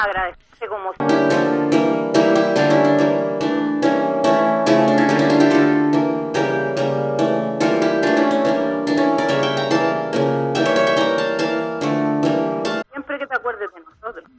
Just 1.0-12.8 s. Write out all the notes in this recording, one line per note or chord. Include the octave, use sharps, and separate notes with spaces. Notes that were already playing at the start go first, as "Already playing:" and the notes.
Already playing: D3 G3 A#3 C#4
E4 G4
D3 F3 A#3 F4 A4
E3 G3 A#3
E3 G3 A#3 E4 G4
E4 G4
D3 G3 A#3 D4 F4
C#4 E4
D4
E3 G3 A#3
E3 A3 D4
E3 G3 A#3 C#4
E3 A3 C#4 E4
C#3 F3 A3 C#4 E4
D4
C#4 E4
D3 G3 A#3 D4
C#4 E4
D4 F4
E4 G4
D3 A3 F4 A4
E3 A#3
C#3 E3 G3 A#3 G4 A#4
C#3 G3 A#3
E3 A3
E3 G3 A#3 F4 A4
E4 G4
E3 A3 D4 F4
C#4 E4
C#4
E3 G3 A#3 D4
E3 A#3 D4
C#4 E4
A#4 D5
C#3 G3 A#3 C#5 E5
E5 G5
G5 A#5
E3 A#3 F5 A5
C#3 F3 A#3
E3 G3 A#3 E5 G5
C#5 E5
C#5 E5
E5 G5
E3 A#3 G5 A#5
F5 A5
E3 A#3 F5 A5
D3 F3 A3
E3 G3 A#3
A3 F5 A5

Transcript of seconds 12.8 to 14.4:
siempre, que te acuerdes de nosotros.